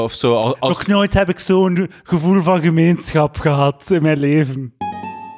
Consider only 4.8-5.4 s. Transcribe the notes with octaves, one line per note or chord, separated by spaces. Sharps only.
G#5
D#5
A5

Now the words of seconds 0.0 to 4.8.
Of zo als, Nog nooit heb ik zo'n gevoel van gemeenschap gehad in mijn leven.